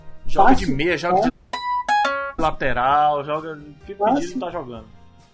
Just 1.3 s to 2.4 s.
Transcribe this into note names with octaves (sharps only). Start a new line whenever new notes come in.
B5
G#5
C#4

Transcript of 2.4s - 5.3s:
de lateral, joga. Que pedido tá jogando.